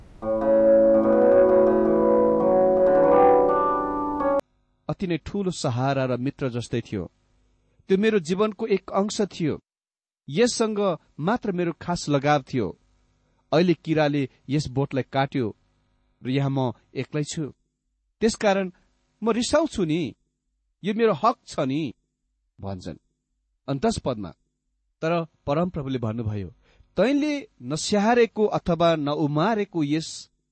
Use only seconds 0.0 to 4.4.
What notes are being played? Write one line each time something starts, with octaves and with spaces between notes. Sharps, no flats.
A2
C#3
A2
B2
C#3
B2
A2
C#3
C#3
E3
F#3
C#3
D3
E3
F#3
G3
D4
C#4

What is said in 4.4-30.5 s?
अति नै ठूलो सहारा र मित्र जस्तै थियो त्यो मेरो जीवनको एक अंश थियो। यससँग मात्र मेरो खास लगाव थियो। अहिले किराले यस बोटलाई काट्यो र यहाँ म एक्लै छु। त्यसकारण म रिसाउँछु नि। यो मेरो हक छ नि भन्छन्। अन्तस पदमा तर परमप्रभुले भन्नुभयो तैले नस्याहारेको अथवा नउमारेको यस